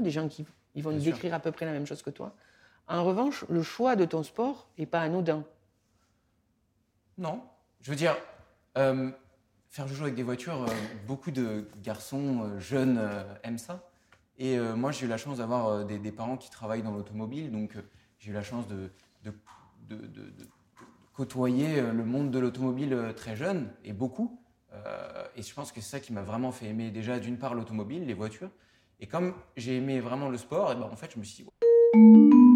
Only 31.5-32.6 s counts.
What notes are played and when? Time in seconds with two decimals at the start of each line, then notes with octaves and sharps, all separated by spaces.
31.62 A#4
31.94 A3
32.15 D4
32.32 B3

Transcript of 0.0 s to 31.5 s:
Ouais. des gens qui ils vont Bien nous sûr. décrire à peu près la même chose que toi. En revanche, le choix de ton sport n'est pas anodin. Non. Je veux dire, euh, faire joujou avec des voitures, euh, beaucoup de garçons euh, jeunes euh, aiment ça. Et moi, j'ai eu la chance d'avoir des, parents qui travaillent dans l'automobile, donc j'ai eu la chance de, côtoyer le monde de l'automobile très jeune, et beaucoup. Et je pense que c'est ça qui m'a vraiment fait aimer déjà, d'une part, l'automobile, les voitures. Et comme j'ai aimé vraiment le sport, et ben, en fait, je me suis dit,